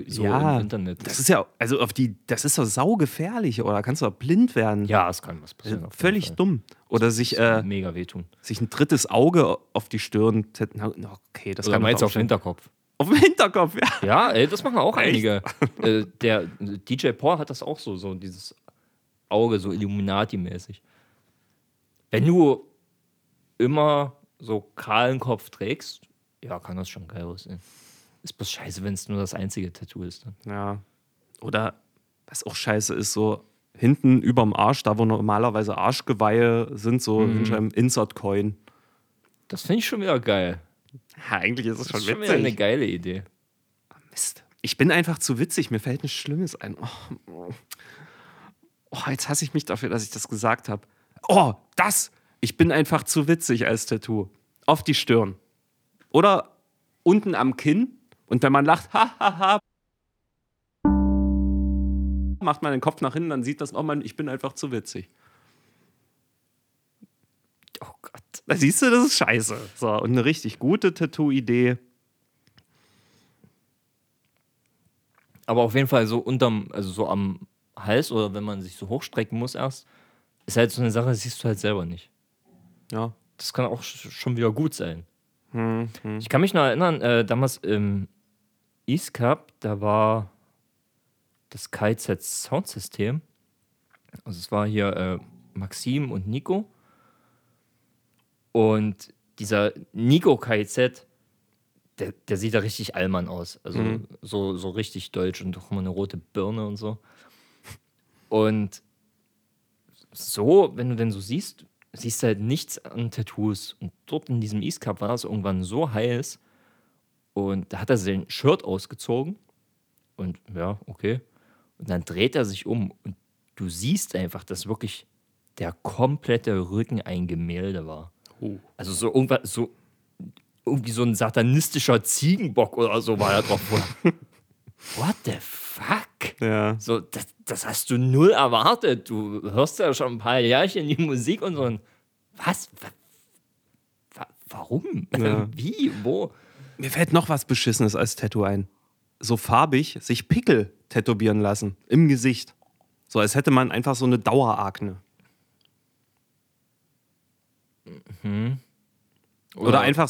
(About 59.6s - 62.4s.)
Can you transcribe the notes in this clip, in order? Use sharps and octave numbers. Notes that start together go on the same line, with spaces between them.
C2 G3 D4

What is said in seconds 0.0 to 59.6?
so ja, im Internet. Das ist ja, also auf die, das ist doch saugefährlich, oder? Kannst du doch blind werden. ja, es kann was passieren. jeden Völlig Fall. dumm. Oder sich, äh, Mega wehtun. sich ein drittes Auge auf die Stirn tätowieren. Okay, das Oder kann meinst du doch auf den Hinterkopf? auf dem Hinterkopf, ja. Ja, ey, das machen auch Echt? einige. äh, der DJ Paul hat das auch so, so dieses Auge, so Illuminati-mäßig. Wenn du immer so kahlen Kopf trägst, ja, kann das schon geil aussehen. Ist bloß scheiße, wenn es nur das einzige Tattoo ist. Dann. Ja. Oder was auch scheiße ist, so hinten überm Arsch, da wo normalerweise Arschgeweihe sind, so Mhm. in einem Insert-Coin. Das finde ich schon wieder geil. Ja, eigentlich ist es Das schon ist schon wieder eine witzig. geile Idee. Mist. Ich bin einfach zu witzig, mir fällt nichts Schlimmes ein. Oh, oh, jetzt hasse ich mich dafür, dass ich das gesagt habe. Oh, das! Ich bin einfach zu witzig als Tattoo. Auf die Stirn. Oder unten am Kinn. Und wenn man lacht, ha, ha, ha,